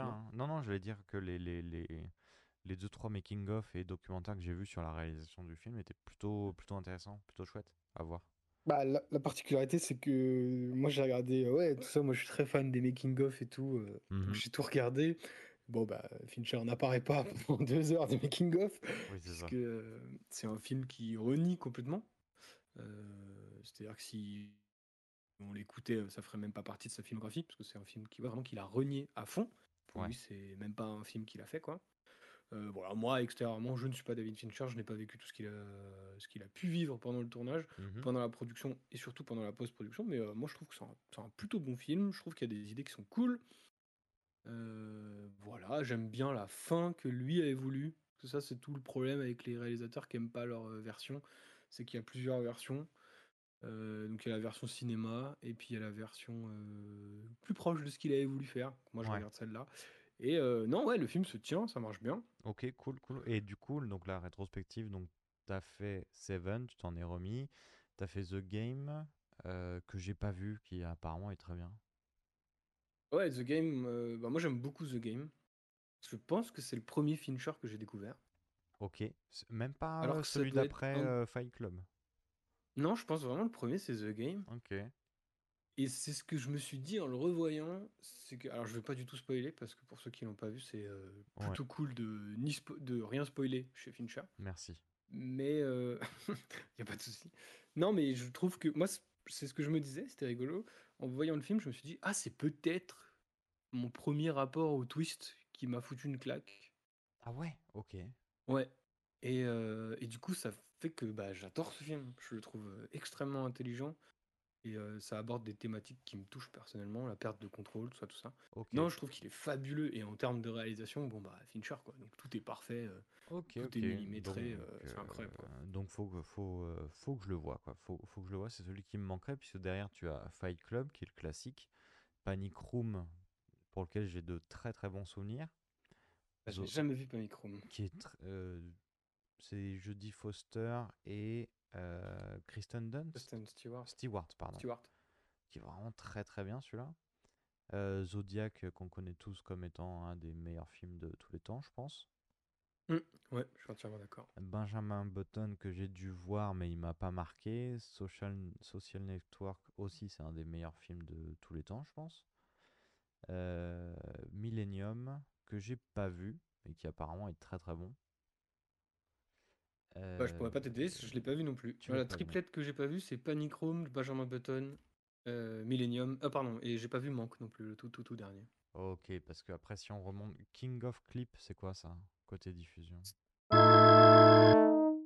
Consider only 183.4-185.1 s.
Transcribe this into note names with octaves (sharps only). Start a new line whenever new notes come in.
A2 A3 D#4 F4 E5 G#6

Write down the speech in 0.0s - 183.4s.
hein. Non, non, je vais dire que les, les, les, les deux, trois making-of et documentaires que j'ai vus sur la réalisation du film étaient plutôt, plutôt intéressants, plutôt chouettes à voir. Bah, la, la particularité, c'est que moi, j'ai regardé, euh, ouais, tout ça, moi, je suis très fan des making-of et tout, euh, donc Mhm. j'ai tout regardé. Bon, bah, Fincher n'apparaît pas pendant deux heures de making-of, Oui, c'est ça. euh, c'est un film qui renie complètement. Euh, c'est-à-dire que si on l'écoutait, euh, ça ferait même pas partie de sa filmographie, parce que c'est un film qui vraiment qu'il a renié à fond. Pour Ouais. lui, c'est même pas un film qu'il a fait, quoi. Euh, voilà, moi, extérieurement, je ne suis pas David Fincher, je n'ai pas vécu tout ce qu'il a, ce qu'il a pu vivre pendant le tournage Mhm. pendant la production et surtout pendant la post-production. Mais euh, moi, je trouve que c'est un, plutôt bon film. Je trouve qu'il y a des idées qui sont cool. Euh, voilà, j'aime bien la fin que lui avait voulu. Parce que ça, c'est tout le problème avec les réalisateurs qui n'aiment pas leur version. C'est qu'il y a plusieurs versions. Euh, donc, il y a la version cinéma et puis il y a la version euh, plus proche de ce qu'il avait voulu faire. Moi, je Ouais. regarde celle-là. Et euh, non, ouais, le film se tient, ça marche bien. Ok, cool, cool. Et du coup, donc la rétrospective, donc t'as fait Seven, tu t'en es remis. T'as fait The Game, que j'ai pas vu, qui apparemment est très bien. Ouais, The Game, bah, moi j'aime beaucoup The Game. Je pense que c'est le premier Fincher que j'ai découvert. Ok. Même pas Alors celui d'après un- Fight Club. Non, je pense vraiment le premier c'est The Game. Ok. Et c'est ce que je me suis dit en le revoyant. C'est que, alors je vais pas du tout spoiler parce que pour ceux qui l'ont pas vu, c'est euh, Ouais. plutôt cool de, ni spo- de rien spoiler chez Fincher. Merci. Mais il n'y a pas de souci. Non, mais je trouve que moi, c'est- c'est ce que je me disais, c'était rigolo. En voyant le film, je me suis dit, ah, c'est peut-être mon premier rapport au twist qui m'a foutu une claque. Ah ouais, ok. Ouais. Et, euh, et du coup, ça fait que bah, j'adore ce film. Je le trouve euh, extrêmement intelligent. Et euh, ça aborde des thématiques qui me touchent personnellement, la perte de contrôle, tout ça, tout ça. Non, je trouve qu'il est fabuleux. Et en termes de réalisation, bon, bah, Fincher, quoi. Donc tout est parfait. euh. Tout est millimétré, euh, c'est incroyable, quoi. donc faut faut faut que je le vois quoi. Faut faut que je le vois. C'est celui qui me manquerait puisque derrière tu as Fight Club qui est le classique, Panic Room pour lequel j'ai de très très bons souvenirs. Bah, Zo- jamais vu Panic Room. Qui est c'est Jodie Foster et euh, Kristen Dunst? Kristen Stewart. Stewart pardon. Stewart. Qui est vraiment très très bien celui-là. Euh, Zodiac euh, qu'on connaît tous comme étant un des meilleurs films de tous les temps je pense. Mmh, ouais, je suis entièrement d'accord. Benjamin Button que j'ai dû voir mais il m'a pas marqué. Social, Social Network aussi, c'est un des meilleurs films de tous les temps, je pense. Euh, Millennium que j'ai pas vu mais qui apparemment est très très bon. Bah, je pourrais pas t'aider, je l'ai pas vu non plus. tu non. triplette que j'ai pas vu, c'est Panic Room, Benjamin Button, euh, Millennium. Ah, pardon, et j'ai pas vu Manque non plus, le tout, tout, tout dernier. Ok, parce que après si on remonte, King of Clip, c'est quoi ça côté diffusion?